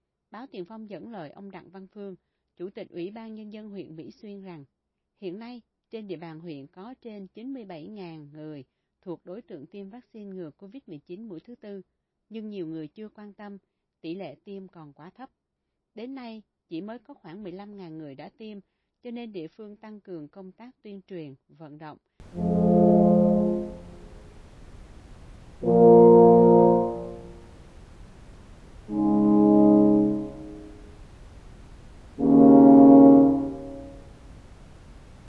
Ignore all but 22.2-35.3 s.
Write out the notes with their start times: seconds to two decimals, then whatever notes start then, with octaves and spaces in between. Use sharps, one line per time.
22.35 F2 F3 G#3
25.63 A#2 F3 A#3
28.90 C#3 G#3 D#4
32.18 D#2 C#3 A#3 C#4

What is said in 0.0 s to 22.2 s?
Báo Tiền Phong dẫn lời ông Đặng Văn Phương, Chủ tịch Ủy ban Nhân dân huyện Mỹ Xuyên rằng, hiện nay trên địa bàn huyện có trên 97.000 người thuộc đối tượng tiêm vaccine ngừa COVID-19 mũi thứ tư, nhưng nhiều người chưa quan tâm, tỷ lệ tiêm còn quá thấp. Đến nay, chỉ mới có khoảng 15.000 người đã tiêm, cho nên địa phương tăng cường công tác tuyên truyền, vận động,